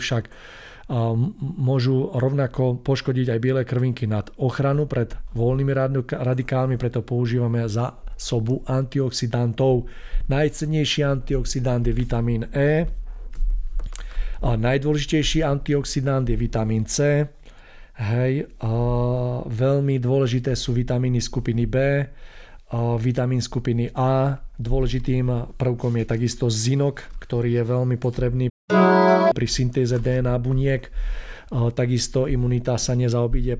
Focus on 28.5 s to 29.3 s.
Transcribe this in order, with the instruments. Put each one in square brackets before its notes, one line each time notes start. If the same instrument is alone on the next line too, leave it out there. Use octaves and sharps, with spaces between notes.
[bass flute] F#3 [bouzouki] G#3 [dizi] E4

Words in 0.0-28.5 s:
však môžu rovnako poškodiť aj biele krvinky nad ochranu pred voľnými radikálmi, preto používame za sobu antioxidantov. Najcennejší antioxidant je vitamín E, a najdôležitejší antioxidant je vitamín C. Hej, a veľmi dôležité sú vitamíny skupiny B, vitamín skupiny A. Dôležitým prvkom je takisto zinok, ktorý je veľmi potrebný